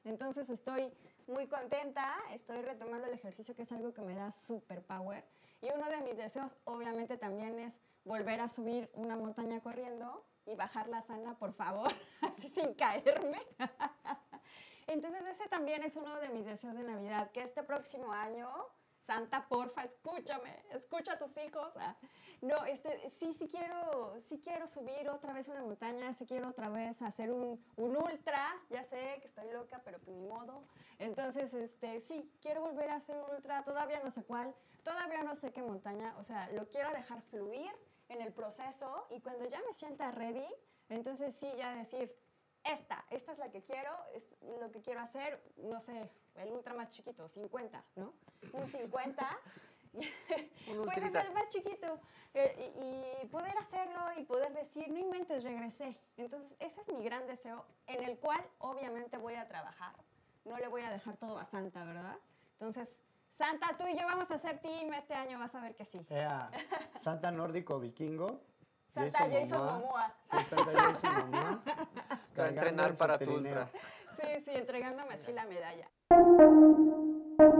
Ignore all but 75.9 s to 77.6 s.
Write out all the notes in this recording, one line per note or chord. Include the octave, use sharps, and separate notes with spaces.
F4
D#4
D#4